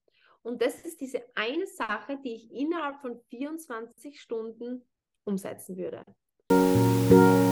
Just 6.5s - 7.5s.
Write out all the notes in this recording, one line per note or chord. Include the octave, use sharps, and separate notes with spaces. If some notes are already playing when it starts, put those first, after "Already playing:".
Already playing: F#3 C#4 F#4 A#4
A#2
F#3 C#4 F#4 A#4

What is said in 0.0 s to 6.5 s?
Und das ist diese eine Sache, die ich innerhalb von 24 Stunden umsetzen würde.